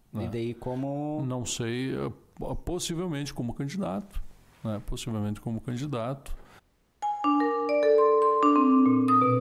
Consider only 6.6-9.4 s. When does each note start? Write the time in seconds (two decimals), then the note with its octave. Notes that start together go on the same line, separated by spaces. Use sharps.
7.02 G#5
7.24 D4
7.40 A#4
7.69 D5
7.83 A4
7.98 C6
8.22 C6
8.43 D4
8.56 C4
8.86 A#2
9.08 D#6
9.21 B2